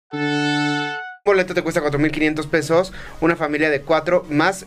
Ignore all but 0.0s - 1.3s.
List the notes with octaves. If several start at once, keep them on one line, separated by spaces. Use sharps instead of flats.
D3 A4 F#5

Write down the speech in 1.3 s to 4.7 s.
boleto te cuesta 4.500 pesos, una familia de cuatro, más